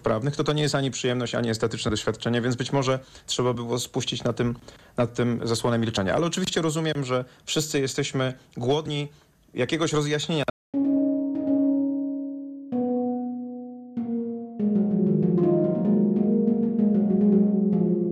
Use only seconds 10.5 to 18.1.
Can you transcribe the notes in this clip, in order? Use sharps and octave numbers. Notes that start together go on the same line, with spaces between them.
C#4
D#4
D#4
C#4
B3
A#3
G#3
F#3
F3
D#3
F3
F4
D#4
F#3
A#3
G#3
A#3
A#3
A#3
G#3
F#3
F#3
G#3
F#3
F3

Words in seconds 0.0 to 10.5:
prawnych, to to nie jest ani przyjemność, ani estetyczne doświadczenie, więc być może trzeba by było spuścić na tym, nad tym zasłonę milczenia. Ale oczywiście rozumiem, że wszyscy jesteśmy głodni jakiegoś rozjaśnienia